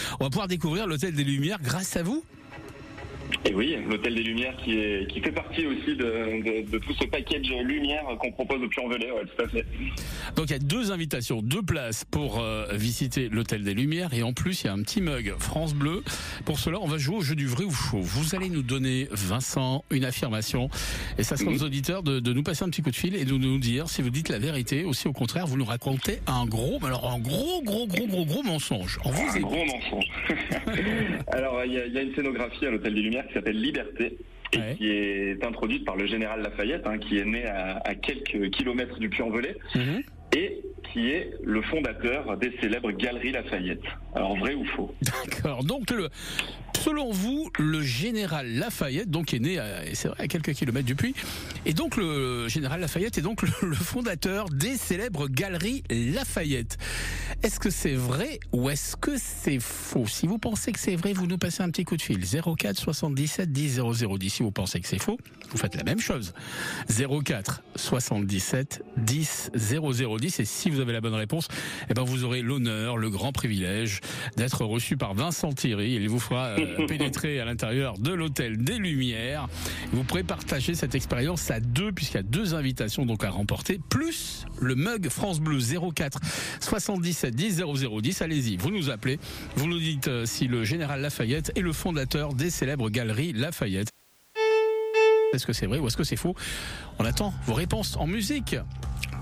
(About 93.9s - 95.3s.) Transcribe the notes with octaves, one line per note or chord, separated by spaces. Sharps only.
A4
A4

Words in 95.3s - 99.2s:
Est-ce que c'est vrai ou est-ce que c'est faux? On attend vos réponses en musique.